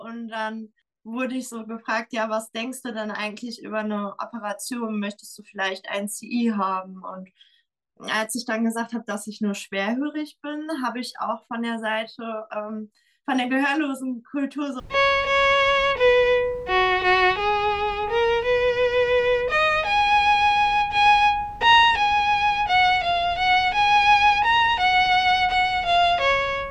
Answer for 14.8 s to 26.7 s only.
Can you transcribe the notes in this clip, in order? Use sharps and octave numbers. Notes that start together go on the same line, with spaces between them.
C#5
C#5
B4
F#4
F#4
G#4
A#4
B4
D#5
G#5
G#5
A#5
G#5
F#5
F5
F#5
G#5
A#5
F#5
F#5
F5
C#5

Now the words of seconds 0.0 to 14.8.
und dann wurde ich so gefragt, ja, was denkst du denn eigentlich über eine Operation? Möchtest du vielleicht ein CI haben? Und als ich dann gesagt habe, dass ich nur schwerhörig bin, habe ich auch von der Seite ähm, von der gehörlosen Kultur so